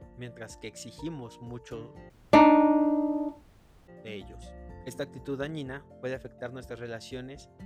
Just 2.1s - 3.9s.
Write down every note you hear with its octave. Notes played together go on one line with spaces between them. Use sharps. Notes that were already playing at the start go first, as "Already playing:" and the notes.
D4 D#4